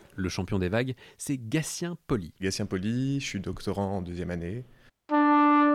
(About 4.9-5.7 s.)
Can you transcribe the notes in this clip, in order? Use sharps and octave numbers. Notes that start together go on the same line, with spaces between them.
D4